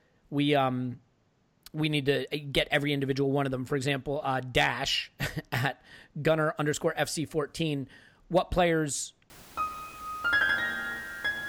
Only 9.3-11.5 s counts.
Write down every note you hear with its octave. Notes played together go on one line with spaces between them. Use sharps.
D#6
F6
G#6
G6
G#6
A#6
G#6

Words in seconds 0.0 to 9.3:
we um we need to get every individual one of them. For example, uh, Dash at Gunner underscore FC fourteen. What players